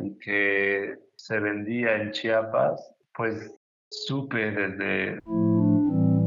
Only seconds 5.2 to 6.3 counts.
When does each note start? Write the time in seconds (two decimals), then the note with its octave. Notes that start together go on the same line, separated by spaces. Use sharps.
5.28 A2 F3 A3 E4
5.57 D4
5.86 A2 E3 G3 C4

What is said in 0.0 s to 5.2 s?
y que se vendía en Chiapas, pues supe desde,